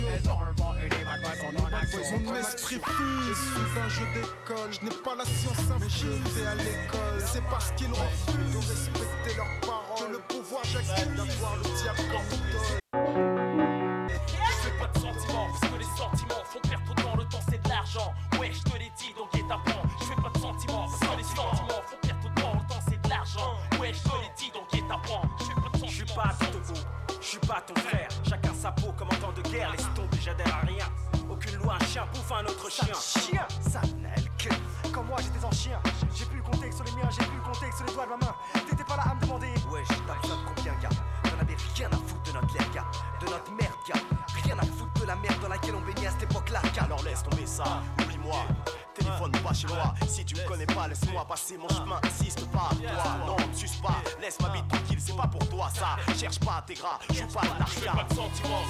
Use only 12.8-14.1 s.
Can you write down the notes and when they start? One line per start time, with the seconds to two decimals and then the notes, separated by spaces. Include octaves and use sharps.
12.93 B2 C#4
13.04 D4
13.15 F#3 C#4
13.37 B2
13.53 D#4
13.58 B2 D4
13.80 F#3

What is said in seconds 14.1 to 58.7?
Je fais pas de sentiments, parce que les sentiments font perdre autant le temps, c'est de l'argent. Ouais, je te l'ai dit, donc et t'apprends. Je fais pas de sentiments, parce que les sentiments font perdre temps, de l'argent. Ouais, je te l'ai dit, donc et t'apprends. Je pas suis pas ton je suis pas ton frère. Chacun sa peau comme en temps de guerre, laisse tomber, j'adhère à rien. Aucune loi, un chien bouffe un autre chien. Chien, ça n'a le cul. Comme moi j'étais en chien, doigt de ma main. T'étais pas là à me demander. Ouais, t'as besoin de combien, gars T'en avais rien à foutre de notre l'air, gars. De notre merde, gars. Rien à foutre de la merde dans laquelle on baignait à cette époque-là. Alors laisse tomber ça, pas chez moi. Si tu me connais pas, laisse-moi passer mon chemin. Insiste pas, toi. Non, ne suce pas. Laisse ma vie tranquille, c'est pas pour toi ça. Cherche pas tes gras, joue pas de Je fais pas de sentiments,